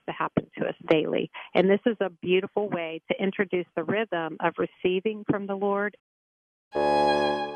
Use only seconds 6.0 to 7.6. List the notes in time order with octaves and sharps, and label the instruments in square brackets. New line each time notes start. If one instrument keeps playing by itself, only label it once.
[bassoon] D2 [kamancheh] G#5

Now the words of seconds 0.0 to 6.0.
to happen to us daily. And this is a beautiful way to introduce the rhythm of receiving from the Lord